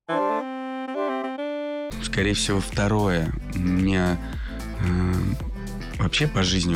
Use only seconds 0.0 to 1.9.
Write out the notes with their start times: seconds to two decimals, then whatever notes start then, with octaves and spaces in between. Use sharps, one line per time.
0.09 E3 D4 C5 A5 C6
0.19 G3
0.30 A3
0.41 C4
0.88 C4
0.95 D4 G4 E5 C6
1.09 C4
1.24 C4
1.38 D4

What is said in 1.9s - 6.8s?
скорее всего, второе. У меня э, вообще по жизни